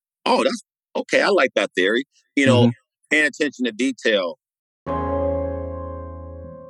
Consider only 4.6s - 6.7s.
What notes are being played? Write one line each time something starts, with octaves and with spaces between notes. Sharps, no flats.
E2 C#4 G#4 C5 C#5